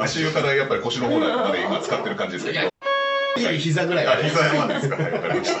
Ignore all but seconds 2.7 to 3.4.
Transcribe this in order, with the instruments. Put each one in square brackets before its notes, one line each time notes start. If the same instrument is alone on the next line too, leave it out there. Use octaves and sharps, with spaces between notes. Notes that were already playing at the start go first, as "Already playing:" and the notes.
[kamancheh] C#5